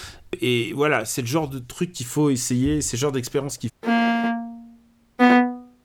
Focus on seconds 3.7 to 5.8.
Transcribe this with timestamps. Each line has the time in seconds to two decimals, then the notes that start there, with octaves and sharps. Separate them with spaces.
3.85 A#3
5.20 B3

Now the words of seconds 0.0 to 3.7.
Et voilà, c'est le genre de truc qu'il faut essayer, c'est le genre d'expérience qu'il